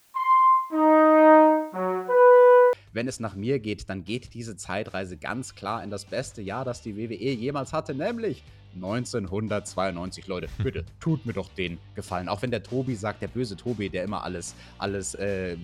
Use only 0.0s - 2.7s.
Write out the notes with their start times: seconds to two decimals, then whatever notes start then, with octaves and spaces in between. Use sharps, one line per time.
0.15 C6
0.72 D#4
1.73 F#3
2.09 B4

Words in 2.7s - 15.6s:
wenn es nach mir geht, dann geht diese Zeitreise ganz klar in das beste Jahr, das die WWE jemals hatte, nämlich 1992. Leute, bitte, tut mir doch den Gefallen. Auch wenn der Tobi sagt, der böse Tobi, der immer alles, alles äh,